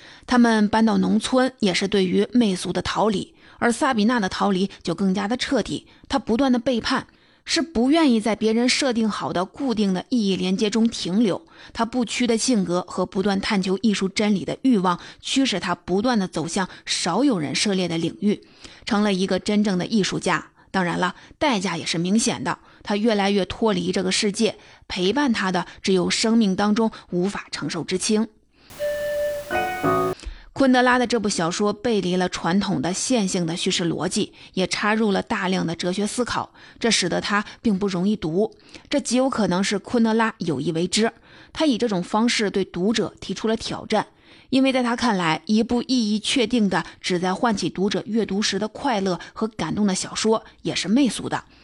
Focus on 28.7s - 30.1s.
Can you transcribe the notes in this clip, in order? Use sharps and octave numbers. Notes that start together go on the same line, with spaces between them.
D5
F4 D#5 F#5 F#6 D#7
A1 F#4 D#6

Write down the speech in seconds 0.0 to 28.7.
他们搬到农村也是对于媚俗的逃离，而萨比娜的逃离就更加的彻底。她不断的背叛。是不愿意在别人设定好的固定的意义连接中停留，他不屈的性格和不断探求艺术真理的欲望，驱使他不断的走向少有人涉猎的领域，成了一个真正的艺术家。当然了，代价也是明显的，他越来越脱离这个世界，陪伴他的只有生命当中无法承受之轻。